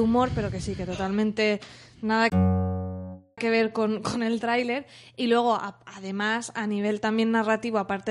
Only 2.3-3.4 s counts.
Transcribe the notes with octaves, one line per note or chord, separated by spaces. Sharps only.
F#2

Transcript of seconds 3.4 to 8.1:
que ver con, con el tráiler. Y luego, a- además, a nivel también narrativo, aparte